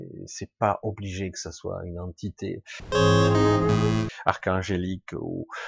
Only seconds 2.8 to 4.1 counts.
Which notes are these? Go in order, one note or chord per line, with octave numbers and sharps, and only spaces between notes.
G#2 E3 C4 G#4 C5 C#5
D#4
A2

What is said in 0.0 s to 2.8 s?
c'est pas obligé que ce soit une entité